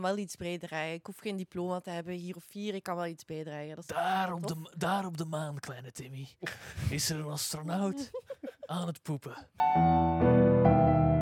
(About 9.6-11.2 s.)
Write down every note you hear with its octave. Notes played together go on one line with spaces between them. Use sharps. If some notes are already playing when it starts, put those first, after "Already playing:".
Already playing: F#5 A5
E2
B2 G3 B3
D#2 E5 G5
E5